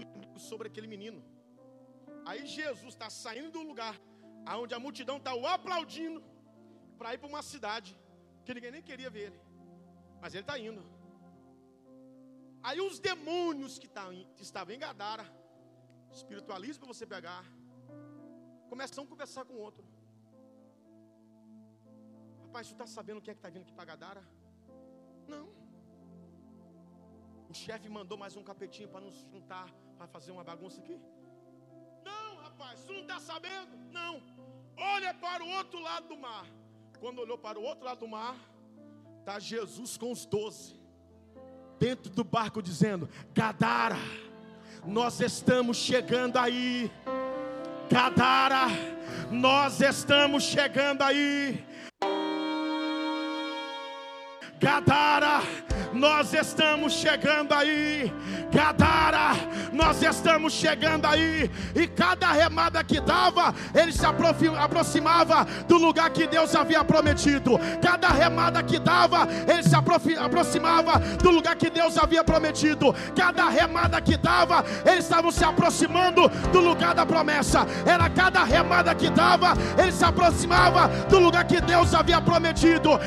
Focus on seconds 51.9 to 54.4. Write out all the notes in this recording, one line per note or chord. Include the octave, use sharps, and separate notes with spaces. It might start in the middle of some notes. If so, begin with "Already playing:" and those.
G3 C#4 D#4 A#4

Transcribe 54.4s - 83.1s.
Gadara, nós estamos chegando aí. Gadara, nós estamos chegando aí. E cada remada que dava, ele se aproximava do lugar que Deus havia prometido. Cada remada que dava, ele se aproximava do lugar que Deus havia prometido. Cada remada que dava, eles estavam se aproximando do lugar da promessa. Era cada remada que dava, ele se aproximava do lugar que Deus havia prometido.